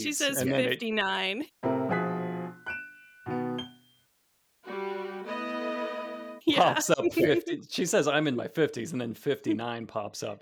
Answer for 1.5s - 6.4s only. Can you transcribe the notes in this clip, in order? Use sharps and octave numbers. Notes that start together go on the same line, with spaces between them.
A2 C3 A3 C4 A#4
A#1 B2 F3 G#4 F#6 B6
F#6 D7 E7
B2 D#3 B3
G7
G3 F#4
A3 B3 E4 B4 D#5